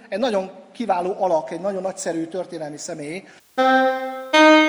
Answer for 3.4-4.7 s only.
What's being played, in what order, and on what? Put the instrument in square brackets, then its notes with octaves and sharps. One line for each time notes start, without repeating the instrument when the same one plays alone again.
[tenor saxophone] C4
D#4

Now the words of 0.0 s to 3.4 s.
egy nagyon kiváló alak, egy nagyon nagyszerű történelmi személy,